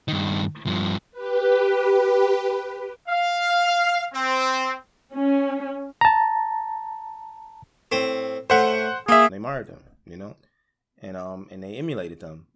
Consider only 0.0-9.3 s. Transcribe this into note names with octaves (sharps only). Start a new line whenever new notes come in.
G2 D#3
G2 F3
G4 B4
F5
C4
C#4
A5 A#5
A2 C4
A2 A3 C5 F#5
A#3 F4 G#4 E5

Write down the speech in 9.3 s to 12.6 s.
They admired them. You know, and um and they emulated them.